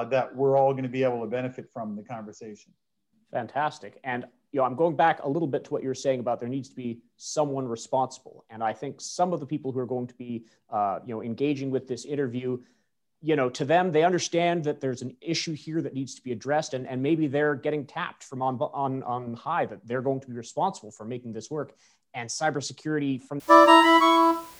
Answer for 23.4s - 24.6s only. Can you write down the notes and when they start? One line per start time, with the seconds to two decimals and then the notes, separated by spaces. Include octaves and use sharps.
23.49 E4 D5
23.67 E4 A#5
23.83 E4 B5
24.01 E4 C#6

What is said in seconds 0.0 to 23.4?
that we're all going to be able to benefit from the conversation. Fantastic. And you know, I'm going back a little bit to what you're saying about there needs to be someone responsible, and I think some of the people who are going to be, uh, you know, engaging with this interview, you know, to them they understand that there's an issue here that needs to be addressed, and and maybe they're getting tapped from on on on high that they're going to be responsible for making this work. And cybersecurity from